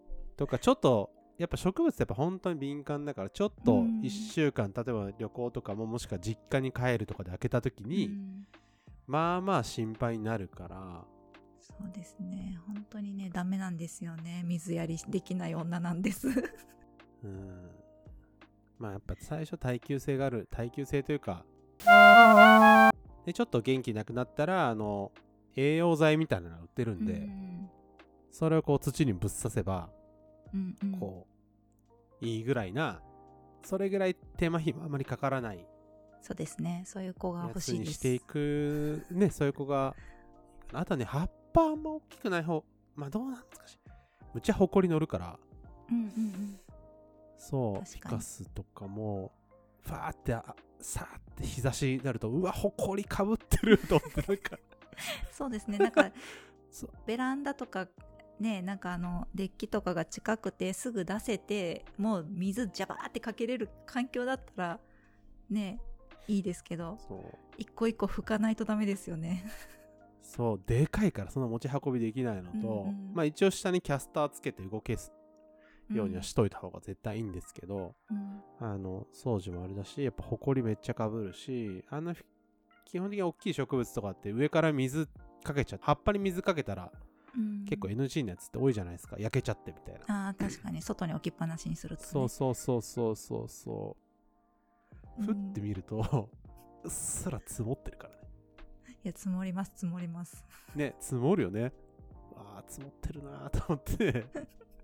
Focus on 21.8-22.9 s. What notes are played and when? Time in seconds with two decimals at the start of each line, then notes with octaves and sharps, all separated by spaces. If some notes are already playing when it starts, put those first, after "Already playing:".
21.85 G#3 F5
22.15 A#3
22.24 A3
22.33 G#3 F5
22.43 A3 F#5
22.60 G#5
22.75 G5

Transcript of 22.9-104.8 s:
でちょっと元気なくなったらあの栄養剤みたいなのが売ってるんで、うん。それをこう土にぶっ刺せばうんうん。こう、いいぐらいな、それぐらい手間暇あまりかからないそうですね。そういう子がや欲しいです。つにしていく、ね、そういう子が、あとはね、葉っぱあんま大きくない方、まあどうなんですかし、むっちゃほこり乗るから、うんうんうん。そう、確かにフィカスとかも、ファーって、あさーって日差しになると、うわ、ほこりかぶってると思って、なんか、そうですね。なんかベランダとかねなんかあのデッキとかが近くてすぐ出せてもう水ジャバーってかけれる環境だったらねいいですけどそう、一個一個拭かないとダメですよね。そう、でかいからそんな持ち運びできないのと、うんうん。まあ一応下にキャスターつけて動けすようにはしといた方が絶対いいんですけど、うん。あの、掃除もあれだし、やっぱ埃めっちゃかぶるし、あの、基本的に大きい植物とかって上から水かけちゃ葉っぱに水かけたら うん結構 NG なやつって多いじゃないですか。焼けちゃってみたいな。ああ確かに外に置きっぱなしにすると、ね、そうそうそうそうそうそう。ふって見ると、うっすら積もってるからね。いや積もります積もりますね、積もるよね。わあ、積もってるなーと思って、